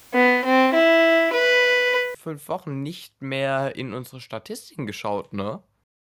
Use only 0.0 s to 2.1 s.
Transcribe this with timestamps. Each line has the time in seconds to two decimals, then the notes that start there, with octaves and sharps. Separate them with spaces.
0.15 B3
0.45 C4
0.74 E4
1.34 B4